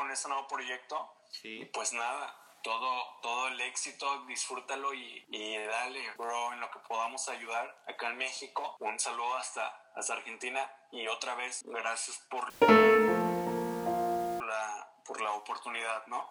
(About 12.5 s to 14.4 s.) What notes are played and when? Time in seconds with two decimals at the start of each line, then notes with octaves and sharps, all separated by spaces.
12.62 A#4
12.67 A3 A#3 A4
13.08 F3
13.47 A#3
13.86 F4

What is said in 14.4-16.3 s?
la, por la oportunidad, ¿no?